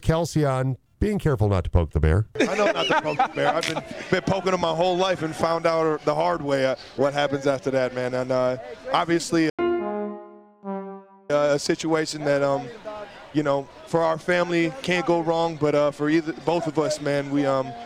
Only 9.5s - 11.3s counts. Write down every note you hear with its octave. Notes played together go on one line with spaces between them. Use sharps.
F4
G#3
G3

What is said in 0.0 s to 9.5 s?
Kelce on being careful not to poke the bear. I know not to poke the bear. I've been been poking him my whole life and found out the hard way uh, what happens after that, man. And uh, obviously